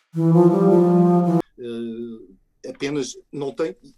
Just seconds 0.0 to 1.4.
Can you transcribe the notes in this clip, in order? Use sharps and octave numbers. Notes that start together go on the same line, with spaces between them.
E3
F3
G3
F3
E3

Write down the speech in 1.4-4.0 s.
uh, apenas não, tem,